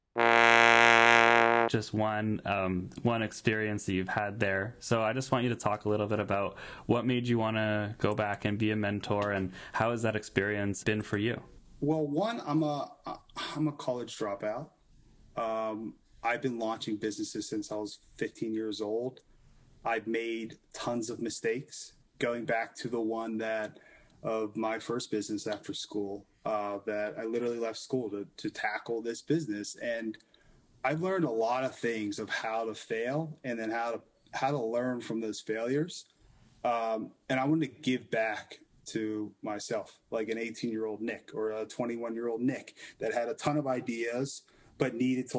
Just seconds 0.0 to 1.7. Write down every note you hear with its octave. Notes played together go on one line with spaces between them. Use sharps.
A#2